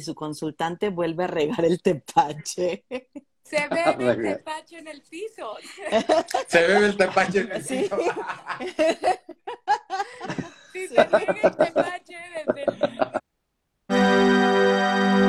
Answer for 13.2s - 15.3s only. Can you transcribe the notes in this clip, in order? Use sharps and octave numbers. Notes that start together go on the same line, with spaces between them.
G3 B3 G6 A#6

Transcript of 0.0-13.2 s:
su consultante vuelve a regar el tepache? Se ve el tepache en el piso. Se ve el tepache en el piso. Si se ve el tepache desde, ¿no?